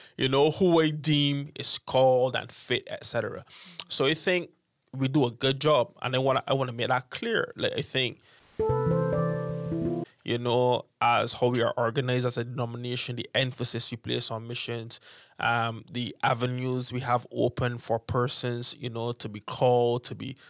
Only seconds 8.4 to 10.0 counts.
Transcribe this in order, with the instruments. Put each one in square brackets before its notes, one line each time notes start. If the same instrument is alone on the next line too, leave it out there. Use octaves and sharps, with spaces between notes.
[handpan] A4
C3 B4
E3 C5
E3
D5
E3
E3
E3
E3
E4
B3 F4